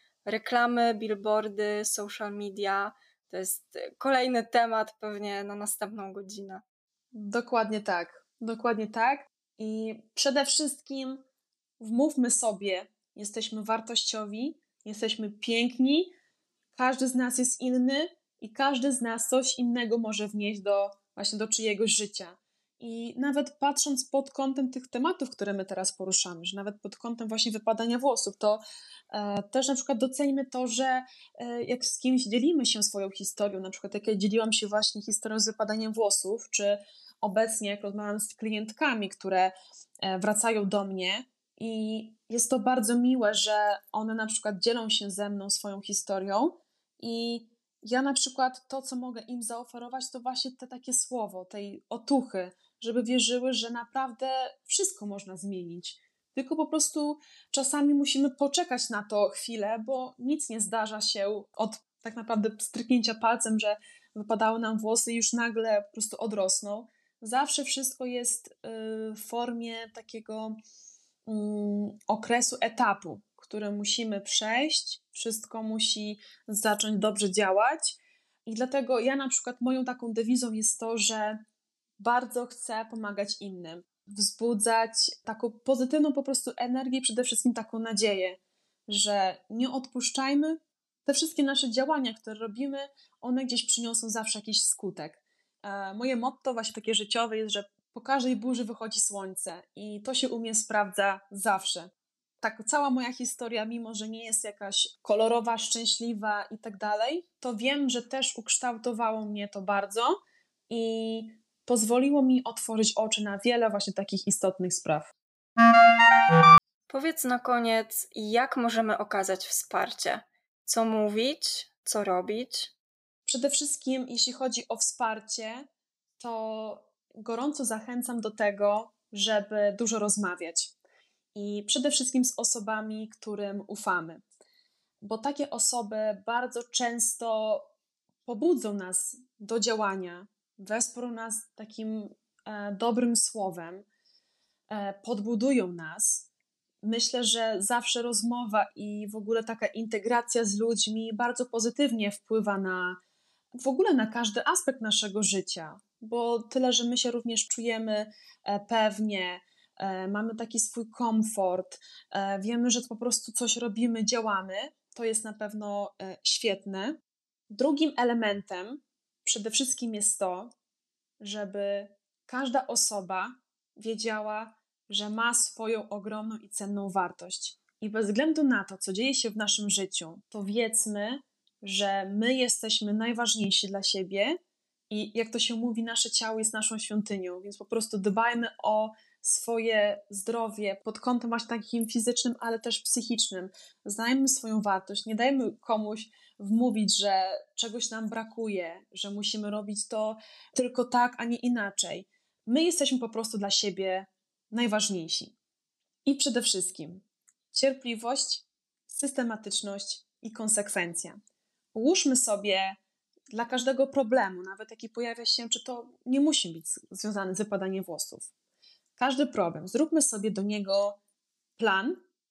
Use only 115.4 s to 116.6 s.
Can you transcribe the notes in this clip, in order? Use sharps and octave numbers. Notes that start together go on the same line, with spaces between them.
A#3
F5
A#5
G5
E3
D6